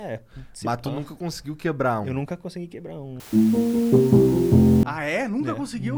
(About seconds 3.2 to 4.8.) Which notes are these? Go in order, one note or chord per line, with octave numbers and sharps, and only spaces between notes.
A2
A#3
A#3
C3
C2
F3
F1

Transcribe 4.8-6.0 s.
Ah, é? Nunca É, conseguiu?